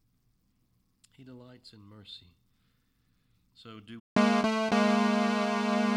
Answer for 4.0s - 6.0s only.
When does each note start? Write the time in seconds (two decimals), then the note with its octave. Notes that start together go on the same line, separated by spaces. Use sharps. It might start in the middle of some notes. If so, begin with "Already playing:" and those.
4.16 G#3 A#3
4.44 A3
4.72 G#3 A#3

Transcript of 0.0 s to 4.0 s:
He delights in mercy. So, do